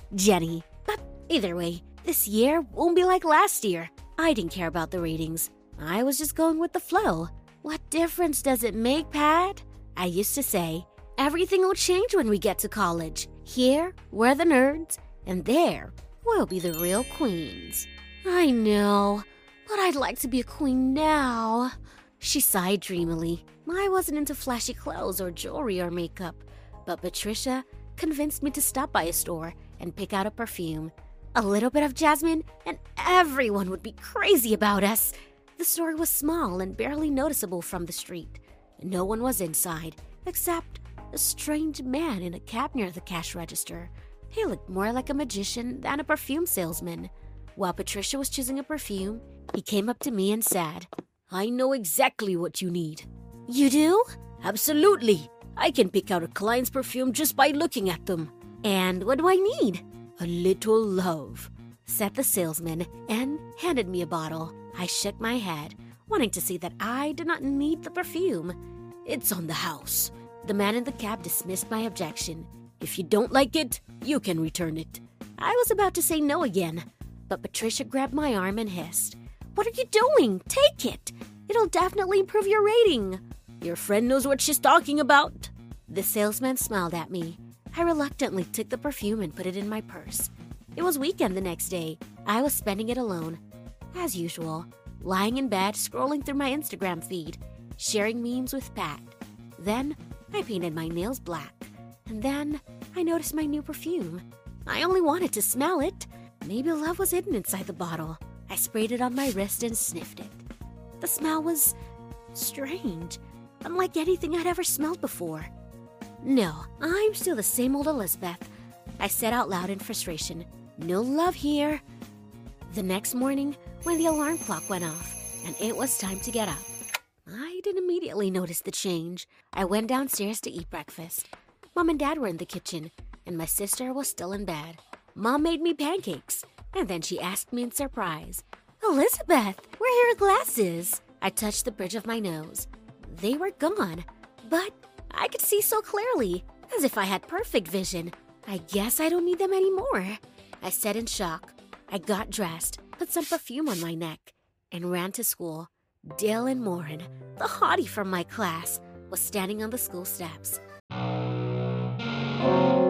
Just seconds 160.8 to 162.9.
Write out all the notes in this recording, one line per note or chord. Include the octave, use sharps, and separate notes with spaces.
B1
C#2 A#3
F#3 C4 F4